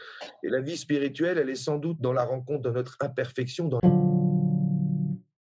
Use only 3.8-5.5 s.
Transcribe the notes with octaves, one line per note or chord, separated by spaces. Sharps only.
A#2 D3 F3 F#3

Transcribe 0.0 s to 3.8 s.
Et la vie spirituelle, elle est sans doute dans la rencontre de notre imperfection, dans